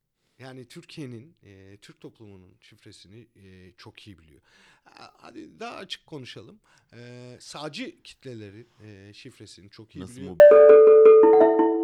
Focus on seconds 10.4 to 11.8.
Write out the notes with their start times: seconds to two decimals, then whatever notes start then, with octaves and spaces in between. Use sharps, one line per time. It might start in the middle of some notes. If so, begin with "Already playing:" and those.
Already playing: C#5 D5
10.51 A4
10.69 A4
10.87 A4
11.05 A4
11.23 E4
11.33 F#5
11.40 E4 E5
11.59 E4